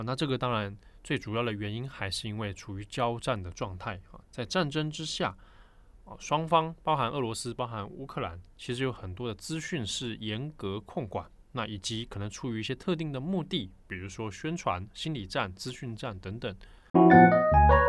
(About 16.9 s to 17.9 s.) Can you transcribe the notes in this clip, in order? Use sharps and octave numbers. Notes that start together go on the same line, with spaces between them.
F3 C#4 E4 F#4
A2 F3 B3 F#5 A6
D#5
D2 G#5
B4 C#5 A#5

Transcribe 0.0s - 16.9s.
那这个当然最主要的原因还是因为处于交战的状态啊，在战争之下啊。双方包含俄罗斯、包含乌克兰，其实有很多的资讯是严格控管，那以及可能出于一些特定的目的，比如说宣传、心理战、资讯战等等。